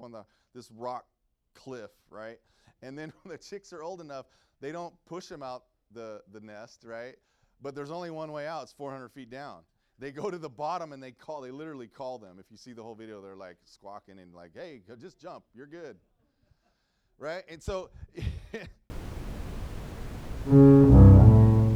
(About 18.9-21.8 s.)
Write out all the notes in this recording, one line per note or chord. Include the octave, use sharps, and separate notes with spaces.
C#3
C2 G2
A2